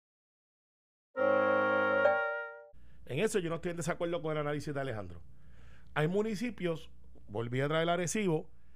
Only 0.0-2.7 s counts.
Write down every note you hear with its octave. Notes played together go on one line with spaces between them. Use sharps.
G#2 C4 A#4 C#5
D5 G5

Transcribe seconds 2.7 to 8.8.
En eso yo no estoy en desacuerdo con el análisis de Alejandro. Hay municipios, volví a traer Arecibo,